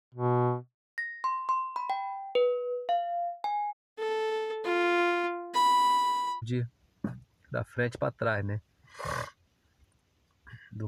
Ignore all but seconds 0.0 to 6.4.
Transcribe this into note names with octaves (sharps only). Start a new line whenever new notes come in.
B2
A#6
C6
C6
B5
G5
B4
F5
G#5
A4
F4
B5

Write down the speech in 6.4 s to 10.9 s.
de da frente para trás, né? Do